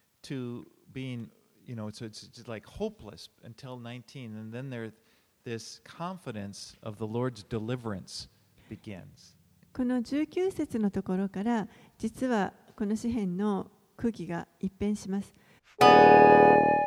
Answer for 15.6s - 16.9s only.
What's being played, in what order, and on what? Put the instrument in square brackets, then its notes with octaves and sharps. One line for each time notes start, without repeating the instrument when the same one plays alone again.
[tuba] D#1 [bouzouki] B3 [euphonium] G#4 [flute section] D5 G#5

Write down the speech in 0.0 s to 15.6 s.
to being, you know, so it's just like hopeless until 19. And then there, this confidence of the Lord's deliverance begins. この19節のところから 実はこの詩篇の空気が一変します。